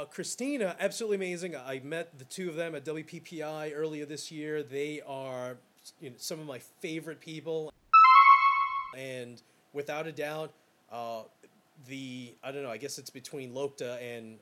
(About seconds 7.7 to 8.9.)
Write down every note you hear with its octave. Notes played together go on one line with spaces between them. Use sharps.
E6
C6
C#6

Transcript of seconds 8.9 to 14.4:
and without a doubt, uh, the I don't know. I guess it's between Loktah and